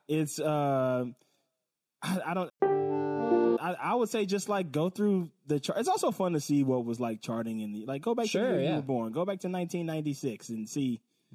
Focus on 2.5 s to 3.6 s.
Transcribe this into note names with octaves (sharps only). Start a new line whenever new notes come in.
D3 G4
D4
A#3
F4
F3